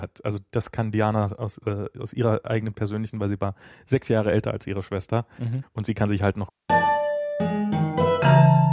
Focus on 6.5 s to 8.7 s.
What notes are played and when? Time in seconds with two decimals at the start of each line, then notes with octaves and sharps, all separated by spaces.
6.70 D5 A5
7.40 G#3
7.72 D#3
7.97 B4 E5
8.22 C#3 E3 A5 A#5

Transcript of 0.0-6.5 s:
hat. Also das kann Diana aus, äh, aus ihrer eigenen persönlichen, weil sie war sechs Jahre älter als ihre Schwester Mhm. und sie kann sich halt noch